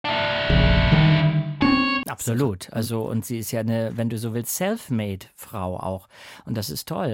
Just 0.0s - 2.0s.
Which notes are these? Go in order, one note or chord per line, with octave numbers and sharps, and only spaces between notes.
D4 E4
F1 A#1 C#3
D3 D#3 G3
C4 C#4 C#5